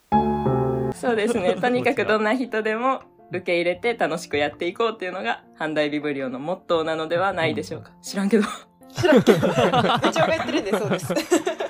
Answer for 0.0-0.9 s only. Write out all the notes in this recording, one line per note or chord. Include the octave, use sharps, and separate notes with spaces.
D2 G#5
C3